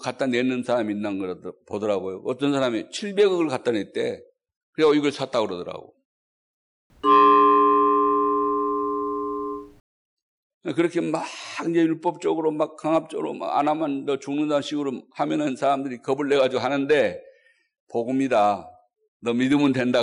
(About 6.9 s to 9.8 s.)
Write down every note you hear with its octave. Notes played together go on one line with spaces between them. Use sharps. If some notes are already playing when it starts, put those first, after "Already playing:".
D4 G#4 C6 D6